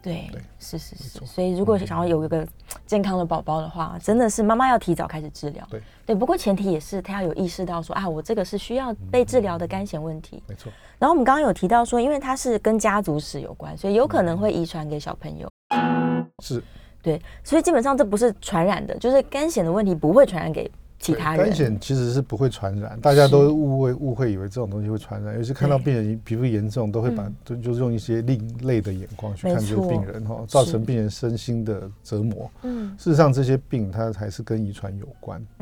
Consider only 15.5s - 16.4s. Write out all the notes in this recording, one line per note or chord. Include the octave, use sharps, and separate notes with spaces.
E2 A#2 B3 G#5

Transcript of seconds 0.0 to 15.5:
对对，是是是。所以如果想要有一个健康的宝宝的话，真的是妈妈要提早开始。治疗对对，不过前提也是她要有意识到说啊，我这个是需要被治疗的肝炎问题。没错。然后我们刚刚有提到说，因为它是跟家族史有关，所以有可能会遗传给小朋友。